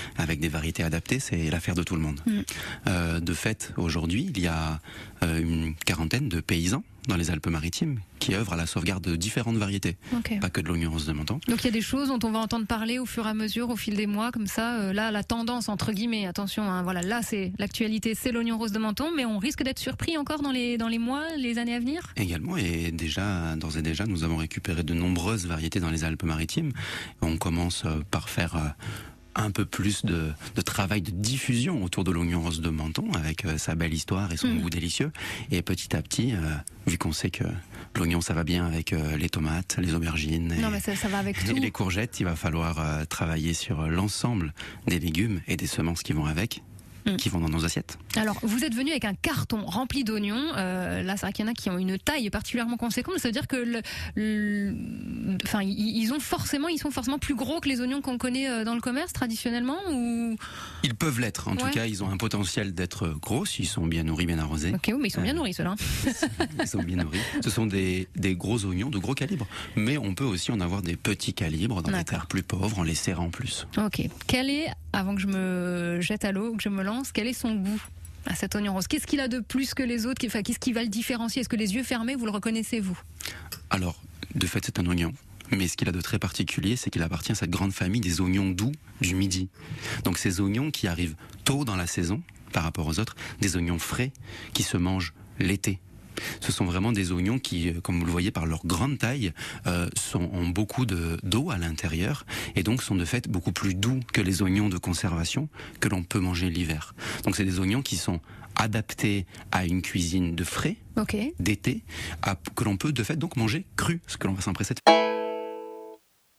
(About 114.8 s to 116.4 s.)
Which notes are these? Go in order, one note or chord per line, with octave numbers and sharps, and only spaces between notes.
A3 E4 B4 G#5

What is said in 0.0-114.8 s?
avec des variétés adaptées, c'est l'affaire de tout le monde. Euh, de fait, aujourd'hui, il y a euh, une quarantaine de paysans dans les Alpes-Maritimes qui œuvrent à la sauvegarde de différentes variétés, pas que de l'oignon rose de Menton. Donc il y a des choses dont on va entendre parler au fur et à mesure, au fil des mois, comme ça. euh, là, la tendance entre guillemets, attention, hein, voilà, là c'est l'actualité, c'est l'oignon rose de menton, mais on risque d'être surpris encore dans les dans les mois, les années à venir? Également, et déjà, d'ores et déjà, nous avons récupéré de nombreuses variétés dans les Alpes-Maritimes. On commence euh, par faire euh, un peu plus de, de travail de diffusion autour de l'oignon rose de Menton, avec euh, sa belle histoire et son Mm. goût délicieux. Et petit à petit, euh, vu qu'on sait que l'oignon, ça va bien avec euh, les tomates, les aubergines et, Non, mais ça, ça va avec et tout. les courgettes, il va falloir travailler sur l'ensemble des légumes et des semences qui vont avec, Mm. qui vont dans nos assiettes. Alors, vous êtes venu avec un carton rempli d'oignons. Euh, là, c'est vrai qu'il y en a qui ont une taille particulièrement conséquente. Ça veut dire que, le, le- enfin, ils ont forcément, ils sont forcément plus gros que les oignons qu'on connaît euh, dans le commerce traditionnellement, ou? Ils peuvent l'être, en Ouais. tout cas, ils ont un potentiel d'être gros s'ils sont bien nourris, bien arrosés. Ok, oui, mais ils sont bien nourris ceux-là. Ils sont bien nourris. Ce sont des, des gros oignons de gros calibre. Mais on peut aussi en avoir des petits calibres dans des terres plus pauvres en les serrant plus. Ok. Quel est, avant que je me jette à l'eau, que je me lance, quel est son goût à cet oignon rose? Qu'est-ce qu'il a de plus que les autres? Qu'est-ce qui va le différencier? Est-ce que les yeux fermés, vous le reconnaissez vous Alors, de fait, c'est un oignon. Mais ce qu'il a de très particulier, c'est qu'il appartient à cette grande famille des oignons doux du midi. Donc ces oignons qui arrivent tôt dans la saison par rapport aux autres, des oignons frais qui se mangent l'été. Ce sont vraiment des oignons qui, euh, comme vous le voyez par leur grande taille, euh, sont, ont beaucoup de- d'eau à l'intérieur et donc sont de fait beaucoup plus doux que les oignons de conservation que l'on peut manger l'hiver. Donc c'est des oignons qui sont adaptés à une cuisine de frais, Ok. d'été, à- que l'on peut de fait donc manger cru, ce que l'on va s'empresser de